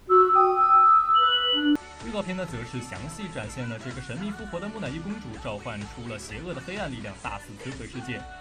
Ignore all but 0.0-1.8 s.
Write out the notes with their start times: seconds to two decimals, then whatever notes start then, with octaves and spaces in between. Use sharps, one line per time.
0.10 F#4 E6
0.35 G5 D#6
0.55 E6
1.15 B4 F#7
1.56 D4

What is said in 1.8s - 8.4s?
预告片呢，则是详细展现了这个神秘复活的木乃伊公主召唤出了邪恶的黑暗力量，大肆摧毁世界，